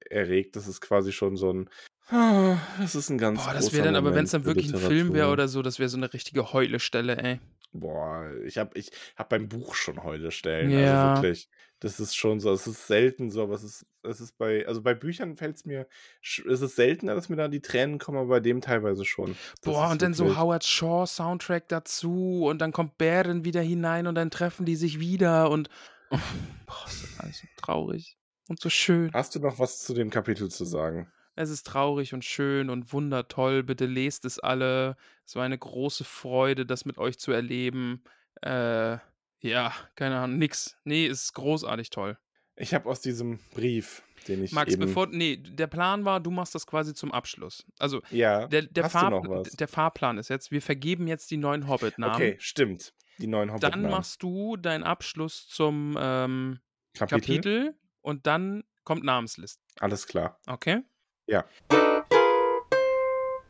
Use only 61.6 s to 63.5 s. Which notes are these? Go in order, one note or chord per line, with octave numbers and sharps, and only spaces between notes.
D4 D#4 F#4 A4 B4 D#5
F4 G#4 A#4 B4
C5